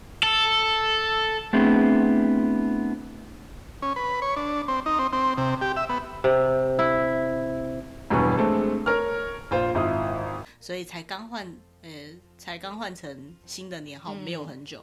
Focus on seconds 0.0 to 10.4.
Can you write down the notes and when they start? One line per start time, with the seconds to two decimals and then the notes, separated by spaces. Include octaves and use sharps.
0.23 A4
1.53 A3 B3 C4 D4 E4 G#4
3.82 C#4
3.96 B4
4.22 C#5
4.36 D4
4.68 C4
4.86 D#4
4.99 C4
5.13 C4
5.38 C3
5.61 G4
5.77 E5
5.89 B3
6.24 C3
6.79 E4
8.10 E1 G2 E3 F#3 B4 C#6
8.37 G#3 A3 C4 D4 A4
8.86 A#4 C#5 F6
9.51 A#1 F4 C5
9.75 G#1 E4 F4 D#6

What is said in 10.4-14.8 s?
所以才刚换呃，才刚换成新的年号，没有很久。